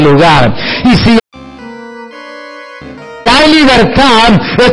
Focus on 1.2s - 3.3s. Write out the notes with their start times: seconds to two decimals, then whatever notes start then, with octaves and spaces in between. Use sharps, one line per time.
1.33 C#2 C4 D6
1.59 A#3 B4
2.11 D4 B4 C#5 C6
2.81 C#2 D3 C4
2.98 A#4 D#5 E5